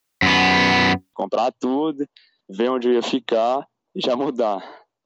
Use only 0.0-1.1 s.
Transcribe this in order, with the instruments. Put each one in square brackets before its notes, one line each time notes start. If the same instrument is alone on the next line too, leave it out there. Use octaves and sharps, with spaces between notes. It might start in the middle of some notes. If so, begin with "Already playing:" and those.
[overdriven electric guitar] F#2 B3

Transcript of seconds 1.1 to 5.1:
comprar tudo, ver onde eu ia ficar já mudar.